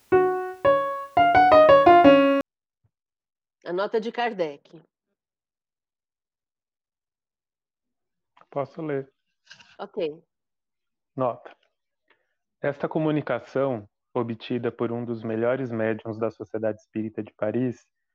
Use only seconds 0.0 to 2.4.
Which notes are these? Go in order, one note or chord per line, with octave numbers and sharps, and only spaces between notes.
F#4
C#5
F5
F#5
D#5
C#5
F4
C#4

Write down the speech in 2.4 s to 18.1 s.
A nota de Kardec. Posso ler. Ok. Nota. Esta comunicação, obtida por um dos melhores médiums da Sociedade Espírita de Paris,